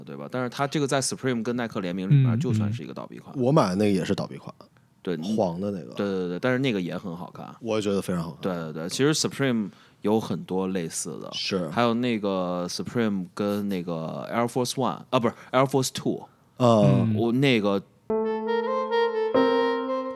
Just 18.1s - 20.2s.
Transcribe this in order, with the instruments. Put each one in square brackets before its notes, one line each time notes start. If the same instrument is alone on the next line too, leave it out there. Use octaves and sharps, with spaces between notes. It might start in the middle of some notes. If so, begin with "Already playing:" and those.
Already playing: [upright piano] A3
[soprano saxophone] A4
A#4
A#4
C5
A#4
A4
[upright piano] C4 [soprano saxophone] A#4
[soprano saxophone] C5